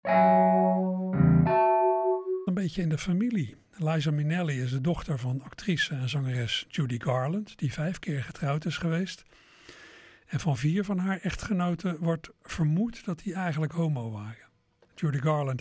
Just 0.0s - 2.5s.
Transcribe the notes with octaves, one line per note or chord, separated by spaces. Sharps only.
F#3 C#5 E5 G#5
E2 C#3 G3
F#4 E5 A5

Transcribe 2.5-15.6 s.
een beetje in de familie. Liza Minnelli is de dochter van actrice en zangeres Judy Garland, die vijf keer getrouwd is geweest. En van vier van haar echtgenoten wordt vermoed dat die eigenlijk homo waren. Judy Garland